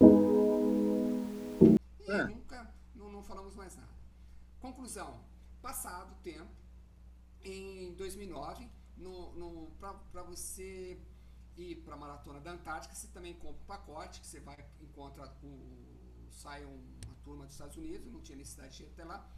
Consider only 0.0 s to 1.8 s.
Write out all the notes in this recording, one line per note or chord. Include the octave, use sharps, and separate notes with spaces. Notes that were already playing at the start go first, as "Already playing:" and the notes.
G#3 B3 D#4 G#4 B4
D#3 F#3 A3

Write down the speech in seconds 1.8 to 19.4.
E é. nunca, não, não falamos mais nada. Conclusão, passado o tempo, em 2009, no, no, para você ir para a Maratona da Antártica, você também compra um pacote, que você vai, encontra o, sai uma turma dos Estados Unidos, não tinha necessidade de ir até lá.